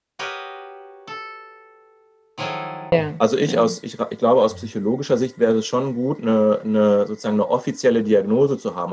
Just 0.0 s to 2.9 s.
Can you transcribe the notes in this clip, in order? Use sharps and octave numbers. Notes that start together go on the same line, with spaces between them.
F#4 G4 A#4 B4 C#5 D#5
A4
D#3 F3 F#3 E4 G#4 A4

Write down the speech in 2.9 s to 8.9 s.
Ja. Also ich aus, ich, ich glaube, aus psychologischer Sicht wäre es schon gut, eine, eine sozusagen eine offizielle Diagnose zu haben.